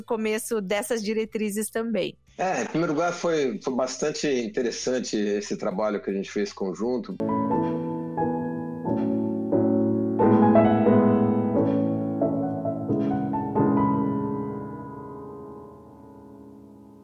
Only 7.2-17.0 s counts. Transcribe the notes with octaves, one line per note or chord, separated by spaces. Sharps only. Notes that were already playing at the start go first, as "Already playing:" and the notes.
Already playing: E3 A3 C#4
B5
E3 B3 A5
E3 B3 G#5
A2 F#3 C#4 A5
A2 F#3 C#4
A2 G#3 B3 A5
G#5
E5
F#5
A2 G#3 B3
A2 E3 A3 C#4
A2 E3 A3 C#4 E5
F#5
E5
C#3 E3 G#3
F#5
A5
C#3 E3 G#3 A5
B5